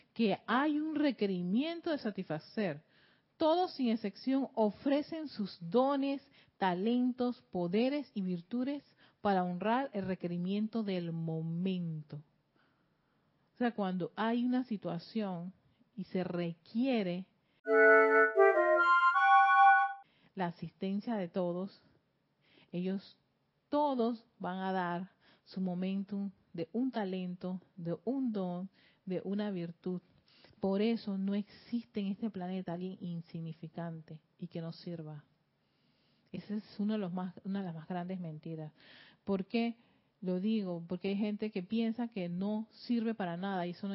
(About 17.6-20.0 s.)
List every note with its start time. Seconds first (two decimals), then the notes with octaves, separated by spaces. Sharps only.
17.65 C#4 A4 E5 F#6
18.34 G4 A4 E5
18.53 F4 C5 D#5
18.78 C6 F6
19.13 G5 C#6 F#6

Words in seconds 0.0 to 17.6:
que hay un requerimiento de satisfacer, todos sin excepción ofrecen sus dones, talentos, poderes y virtudes para honrar el requerimiento del momento. O sea, cuando hay una situación y se requiere